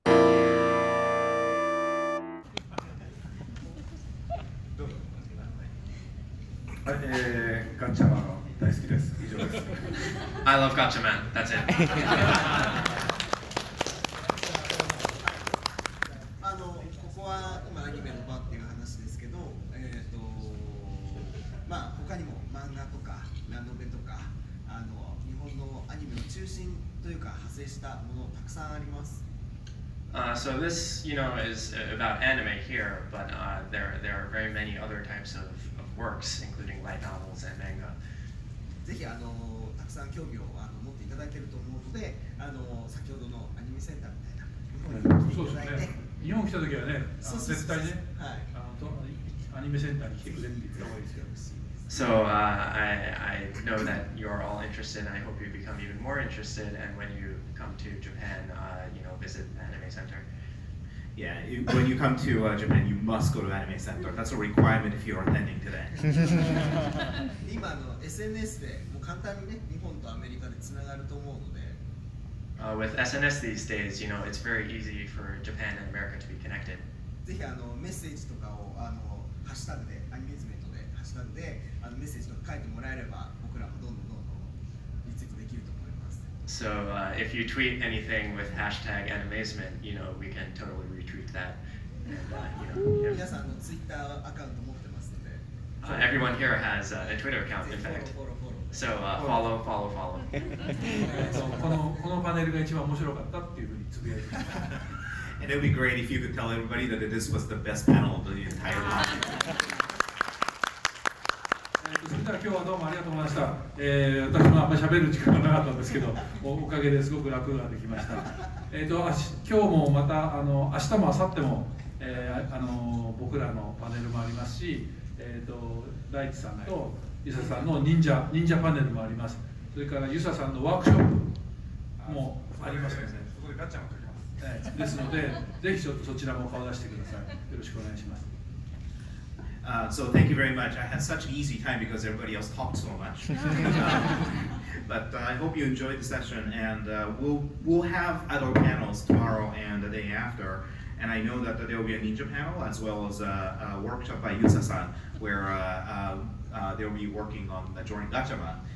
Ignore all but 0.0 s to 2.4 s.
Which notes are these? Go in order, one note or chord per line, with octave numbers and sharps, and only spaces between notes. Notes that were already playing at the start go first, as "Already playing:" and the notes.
F2 A#2 E4 D5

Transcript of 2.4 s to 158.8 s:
はい、えーガッチャマン大好きです。以上です。I love Gatchaman. That's it. あのここは今アニメの場っていう話ですけど、えーとまあ他にも漫画とかラノベとかあの日本のアニメの中心というか派生したものたくさんあります。Uh, so this, you know, is uh, about anime here, but uh, there there are very many other types of, of works, including light novels and manga. ぜひあのたくさん興味をあの持っていただけると思うので、あの先ほどのアニメセンターみたいな日本に来てそうですいただいて、ね日本来た時はねそうそうそう絶対ねはいあのとアニメセンターに来てくれって言った方がいいですよ So uh, I, I know that you're all interested, and I hope you become even more interested. And when you come to Japan, uh, you know, visit the Anime Center. Yeah, you, when you come to uh, Japan, you must go to Anime Center. That's a requirement if you're attending today. 今あの SNS で簡単にね日本とアメリカでつながると思うので、Uh, with SNS these days, you know, it's very easy for Japan and America to be connected. ぜひあのメッセージとかをあのハッシュタグでアニメズメントでハッシュタグであのメッセージとか書いてもらえれば僕らもどんどんどんどんリツイートできると思います。So uh, if you tweet anything with hashtag animazement, you know, we can totally retweet that. And, uh, you know, 皆 yeah. さんあのツイッターアカウント持ってますので、Uh, everyone here has uh, a Twitter account, in fact. So uh, follow, follow, follow. えーとこのこのパネルが一番面白かったっていうふうにつぶやいてました。And it would be great if you could tell everybody that this was the best panel of the entire とそれでは今日はどうもありがとうございました。えー私もあんまり喋る時間がなかったんですけど、おおかげですごく楽ができました。えっ、とあし今日もまたあの明日も明後日も、えーあの僕らのパネルもありますし、えっ、と大地さんとゆささんの忍者忍者パネルもあります。それからゆささんのワークショップもありますので。そこでガッチャンをかけますええですので、ぜひちょっとそちらも顔出してください。よろしくお願いします。Uh, so thank you very much. I had such an easy time because everybody else talked so much. Uh, but uh, I hope you enjoyed the session, and uh, we'll we'll have other panels tomorrow and the day after. And I know that there will be a ninja panel as well as a, a workshop by Yusa-san where uh, uh, uh, they'll be working on the Jorin Gatchaman.